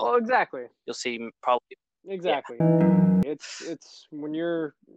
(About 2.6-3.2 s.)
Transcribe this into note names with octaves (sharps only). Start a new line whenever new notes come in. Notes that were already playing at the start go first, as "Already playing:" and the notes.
Already playing: E3 D#4
F#2